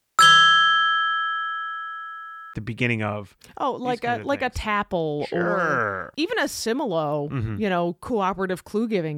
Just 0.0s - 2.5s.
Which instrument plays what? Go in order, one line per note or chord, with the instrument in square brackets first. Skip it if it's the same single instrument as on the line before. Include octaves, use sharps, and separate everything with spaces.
[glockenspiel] E6 G#6 G7